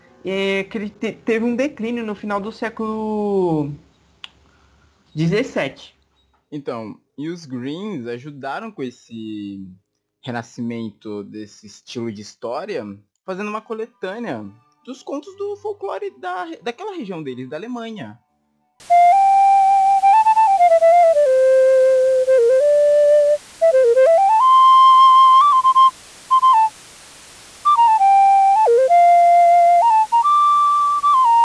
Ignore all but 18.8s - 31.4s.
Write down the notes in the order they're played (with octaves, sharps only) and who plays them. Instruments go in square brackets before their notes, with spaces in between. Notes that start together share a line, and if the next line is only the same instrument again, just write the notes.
[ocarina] F5
G5
G5
A5
A5
A5
G5
F5
E5
E5
F5
E5
D5
C5
C5
A#4
C5
D5
E5
C5
A#4
C5
E5
G5
A5
C6
D6
C6
C6
C6
C6
C6
A5
D6
A#5
A5
G5
A5
A#4
C5
F5
A#5
A5
A#5
D6
D6
C6
A#5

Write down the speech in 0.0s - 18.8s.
é, que ele te, teve um declínio no final do século 17. Então, e os Greens ajudaram com esse renascimento desse estilo de história, fazendo uma coletânea dos contos do folclore da, daquela região deles, da Alemanha.